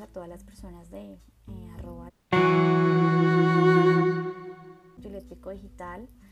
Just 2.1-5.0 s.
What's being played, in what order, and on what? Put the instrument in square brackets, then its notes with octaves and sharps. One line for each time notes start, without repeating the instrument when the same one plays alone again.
[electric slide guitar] E3 F#3 [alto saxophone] F#4